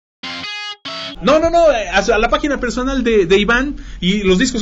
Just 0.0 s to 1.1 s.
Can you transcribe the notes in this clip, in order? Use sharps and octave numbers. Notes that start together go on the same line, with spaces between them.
F2 F4
G#4
C#4 E5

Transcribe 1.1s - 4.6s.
No, no, no, a, su- a la página personal de, de Iván y los discos